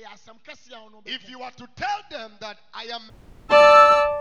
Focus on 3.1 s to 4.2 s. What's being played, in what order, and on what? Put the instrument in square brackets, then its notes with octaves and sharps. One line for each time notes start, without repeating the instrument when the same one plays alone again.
[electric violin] D5 A5 [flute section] E6